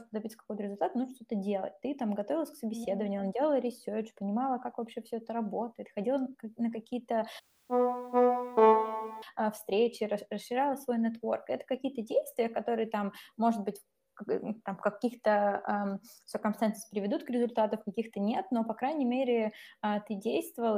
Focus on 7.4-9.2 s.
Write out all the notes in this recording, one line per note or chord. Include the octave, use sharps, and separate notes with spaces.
B3
B3
A3